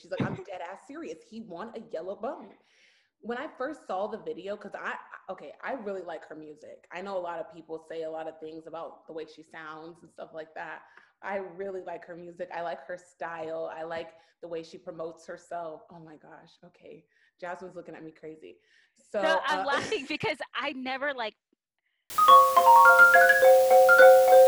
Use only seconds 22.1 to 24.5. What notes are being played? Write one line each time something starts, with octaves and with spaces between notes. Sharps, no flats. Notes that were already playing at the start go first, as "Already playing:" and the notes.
D#6
C5 F5 C#6
C5 F5 C6
A#5
C#6
C5 F5 F6
F6
C5 F5 G#6
F#6
G#6
C5 F#5
C5 F#5
F6
C5 F#5 F#6
C5 F#5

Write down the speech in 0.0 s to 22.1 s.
She's like, I'm dead ass serious. He won a yellow bone. When I first saw the video, because I okay, I really like her music. I know a lot of people say a lot of things about the way she sounds and stuff like that. I really like her music. I like her style. I like the way she promotes herself. Oh my gosh. Okay. Jasmine's looking at me crazy. So No, I'm uh, laughing because I never like